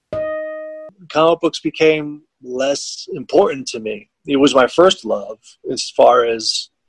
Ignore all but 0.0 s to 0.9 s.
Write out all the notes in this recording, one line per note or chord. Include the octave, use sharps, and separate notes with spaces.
D#5